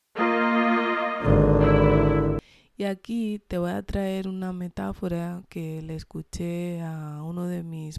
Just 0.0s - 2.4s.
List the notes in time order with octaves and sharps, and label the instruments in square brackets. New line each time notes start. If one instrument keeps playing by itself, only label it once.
[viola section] A#3 F4 D#5
[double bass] G#1 D3
[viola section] E4